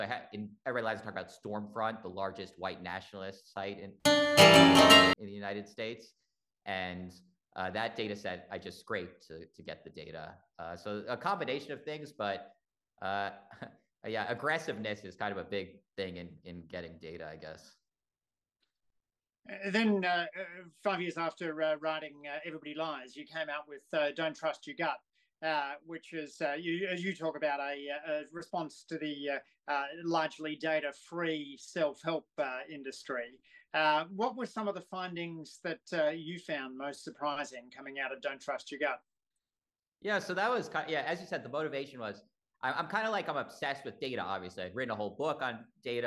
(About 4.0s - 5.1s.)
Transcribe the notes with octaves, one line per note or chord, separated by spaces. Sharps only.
D4
E3 G3 A#3 G#4 A#4 A5
F#2 D5
A3 C4 D#4
A#4 E5 A#5 C6